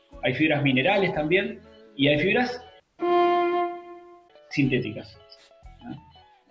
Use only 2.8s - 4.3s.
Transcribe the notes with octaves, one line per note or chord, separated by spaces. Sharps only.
F4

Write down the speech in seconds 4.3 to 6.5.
sintéticas.